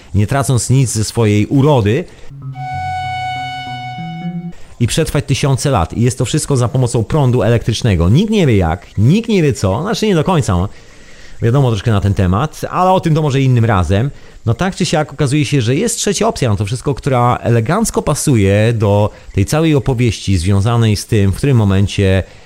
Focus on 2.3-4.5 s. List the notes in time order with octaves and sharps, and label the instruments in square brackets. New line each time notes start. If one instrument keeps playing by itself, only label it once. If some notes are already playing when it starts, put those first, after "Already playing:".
Already playing: [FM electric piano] C#3
C3
[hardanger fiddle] F#5
[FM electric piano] F#2
B2
C3
B2
E3
F3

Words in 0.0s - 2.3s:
nie tracąc nic ze swojej urody,